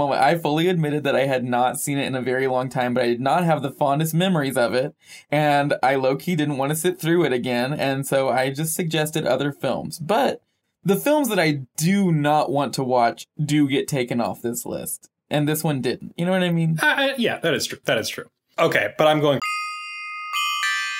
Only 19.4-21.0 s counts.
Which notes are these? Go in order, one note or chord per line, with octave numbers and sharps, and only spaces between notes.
D#6 C7 D#7
D6 C7 D#7 F#7 G7
G6 A6 B6 D7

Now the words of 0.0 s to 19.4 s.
moment. I fully admitted that I had not seen it in a very long time, but I did not have the fondest memories of it, and I low key didn't want to sit through it again, and so I just suggested other films. But the films that I do not want to watch do get taken off this list, and this one didn't. You know what I mean? Uh, yeah, that is true. That is true. Okay, but I'm going